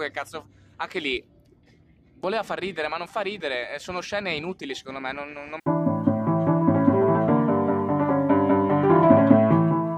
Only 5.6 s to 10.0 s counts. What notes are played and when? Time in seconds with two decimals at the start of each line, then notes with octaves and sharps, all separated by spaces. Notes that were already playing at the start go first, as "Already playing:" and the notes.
5.66 E3 D4
5.86 A2
6.07 A2
6.27 E3
6.47 E3 D4
6.61 E4
6.68 A2
6.74 C#4
6.87 A2 G3
7.01 A3
7.08 E3
7.14 A3
7.28 D3 A#3
7.48 G2
7.68 G2
7.89 D3
8.00 D4
8.09 D3 C#4
8.29 G2
8.49 G2
8.70 D3
8.83 G4
8.89 E3 F4
9.03 E4
9.10 A2
9.17 C#4
9.30 A2 A3
9.50 E3
9.71 E3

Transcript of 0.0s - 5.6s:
che cazzo... Anche lì voleva far ridere, ma non fa ridere, eh, sono scene inutili secondo me, non, non-